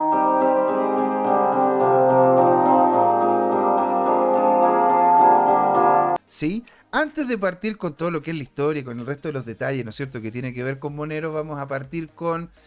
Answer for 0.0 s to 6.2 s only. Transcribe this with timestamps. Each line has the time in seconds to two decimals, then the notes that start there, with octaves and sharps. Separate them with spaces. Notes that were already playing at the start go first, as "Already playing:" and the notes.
Already playing: D#3 D#4
0.12 G3 C4 G4
0.40 G3 C4 G4
0.68 G#3 C4 G4
0.96 G#3 C4 G4
1.24 D3 G3 C4
1.52 D3 G3 C4
1.80 C3 F3 A#3
2.09 C3 F3 A#3
2.37 A#2 F3 C4 D#4
2.65 A#2 F3 C4 D#4
2.93 A#2 G#3 D#4
3.20 A#2 G#3 D#4
3.49 G3 A#3 D4
3.77 G3 A#3 D4
4.05 F3 G#3 D4
4.33 F3 G#3 D4
4.62 F3 A#3 F4 G#4
4.89 F3 A#3 F4 G#4
5.18 D3 G3 A#3
5.46 D3 G3 A#3
5.74 D3 F3 A#3 F4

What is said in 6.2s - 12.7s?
¿Sí? Antes de partir con todo lo que es la historia y con el resto de los detalles, ¿no es cierto?, que tiene que ver con Monero, vamos a partir con